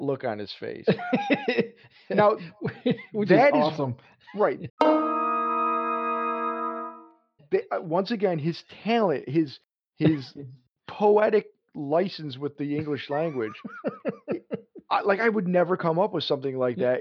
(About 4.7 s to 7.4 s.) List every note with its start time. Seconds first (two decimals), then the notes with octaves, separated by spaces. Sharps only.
4.81 A#3 D#4 E4 D#6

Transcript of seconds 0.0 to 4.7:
look on his face. Now, which that is is- awesome. right.